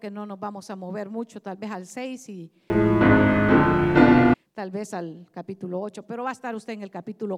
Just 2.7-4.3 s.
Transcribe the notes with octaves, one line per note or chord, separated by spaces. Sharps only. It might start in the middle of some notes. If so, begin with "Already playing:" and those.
Already playing: A2 F3 G#3
G#1 G#2 G#3 D4
F2 D3 F3
C2 B2 B3 D4 F4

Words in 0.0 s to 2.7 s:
que no nos vamos a mover mucho, tal vez al 6 y